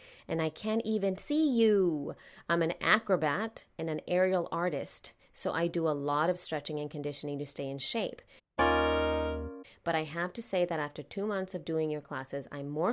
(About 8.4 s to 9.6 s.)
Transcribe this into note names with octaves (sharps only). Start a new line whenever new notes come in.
D#2 C#4 D#4 F4 A#4 D5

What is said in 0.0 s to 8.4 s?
And I can't even see you. I'm an acrobat and an aerial artist, so I do a lot of stretching and conditioning to stay in shape.